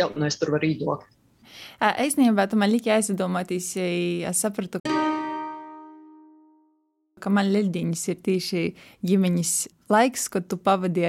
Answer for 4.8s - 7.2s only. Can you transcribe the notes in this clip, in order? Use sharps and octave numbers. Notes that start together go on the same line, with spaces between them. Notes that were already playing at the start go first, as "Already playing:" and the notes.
D#4 G4